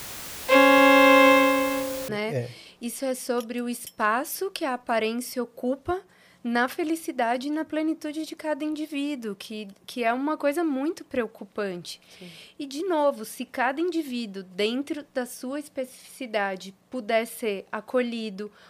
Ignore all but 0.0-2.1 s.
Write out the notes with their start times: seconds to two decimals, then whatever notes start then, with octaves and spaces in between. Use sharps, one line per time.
0.48 C#4 C5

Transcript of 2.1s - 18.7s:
né? é. Isso é sobre o espaço que a aparência ocupa na felicidade e na plenitude de cada indivíduo, que, que é uma coisa muito preocupante. E, de novo, se cada indivíduo, dentro da sua especificidade, puder ser acolhido,